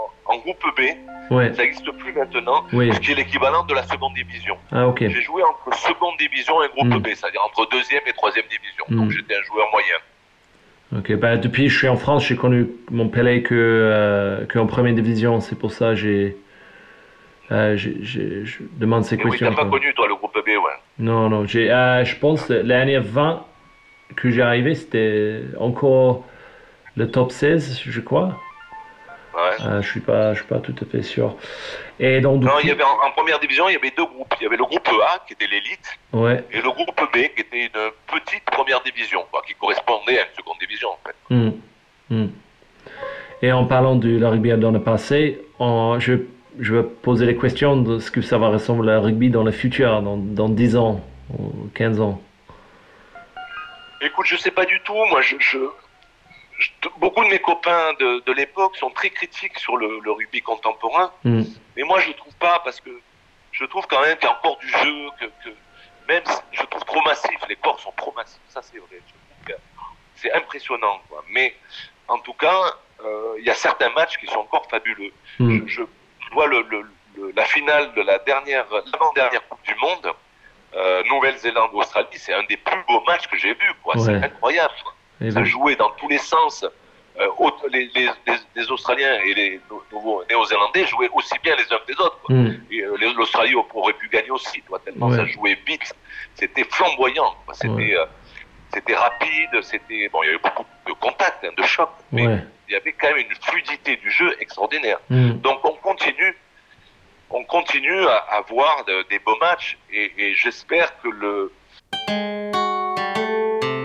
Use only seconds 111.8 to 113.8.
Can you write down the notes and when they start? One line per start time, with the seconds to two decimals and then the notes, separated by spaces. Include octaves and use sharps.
111.93 G5
112.08 G#3
112.53 F#4
112.97 G3
113.15 A3
113.62 C3